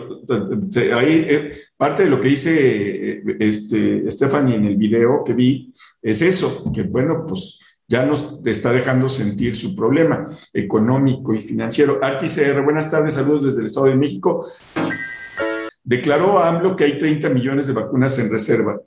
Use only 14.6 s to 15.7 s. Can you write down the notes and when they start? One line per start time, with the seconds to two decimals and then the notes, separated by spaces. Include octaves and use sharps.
14.76 A2 D#3 F3 C4 C#4 D#4
14.90 G6 A#6 B6
15.37 E4 A4 C#5 F6 A#6